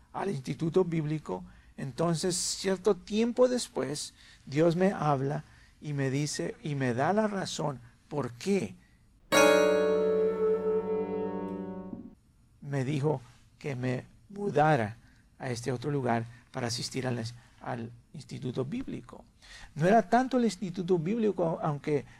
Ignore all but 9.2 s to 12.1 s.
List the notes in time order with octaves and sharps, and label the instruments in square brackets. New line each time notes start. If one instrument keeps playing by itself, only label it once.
[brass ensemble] G2 F#3 [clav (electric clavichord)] D4 D#4 [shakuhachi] A4 [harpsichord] C#5 F5 G#5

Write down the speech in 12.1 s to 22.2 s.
me dijo que me mudara a este otro lugar para asistir al, al instituto bíblico. No era tanto el instituto bíblico, aunque